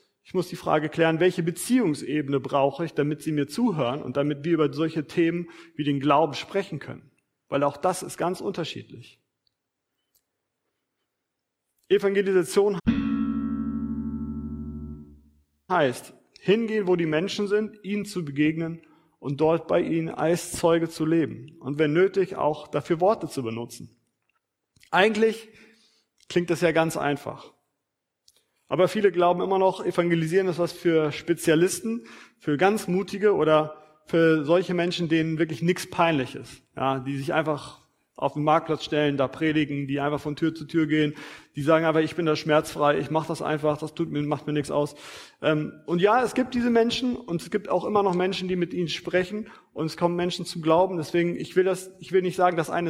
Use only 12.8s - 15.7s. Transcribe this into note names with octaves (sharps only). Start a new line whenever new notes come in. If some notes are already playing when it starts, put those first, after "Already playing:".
D2 A3 A#3 C#4